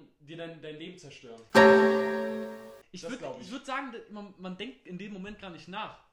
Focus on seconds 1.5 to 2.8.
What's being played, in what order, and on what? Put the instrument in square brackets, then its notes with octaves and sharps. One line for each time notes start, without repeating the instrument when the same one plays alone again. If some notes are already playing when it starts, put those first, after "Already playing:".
[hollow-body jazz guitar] A3 G4 C#5 A#5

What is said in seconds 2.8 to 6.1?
Ich Das würde glaub ich. würd sagen, dass man, man denkt in dem Moment gar nicht nach.